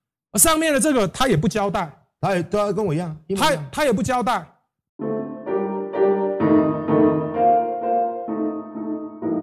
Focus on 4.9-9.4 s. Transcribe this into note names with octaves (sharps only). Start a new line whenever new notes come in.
D3 A3 C4
G3 D4 G4 A#4 D5
G3 D4 G4 A#4 D5
F2 D#3 A3 D#4
F2 D#3 A3 D#4
A#3 F4 C5 F5
A#3 F4 C5 F5
A3 D#4 A4
A3 D#4 A4
A2 F3 A#3 D#4 A#4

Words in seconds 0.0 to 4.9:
上面的这个他也不交代，他也都要跟我一样，他他也不交代。